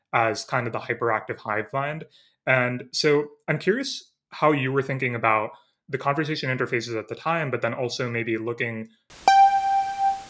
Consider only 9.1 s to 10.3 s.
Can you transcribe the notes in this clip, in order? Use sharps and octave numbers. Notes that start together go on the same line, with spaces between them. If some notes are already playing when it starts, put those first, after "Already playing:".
G5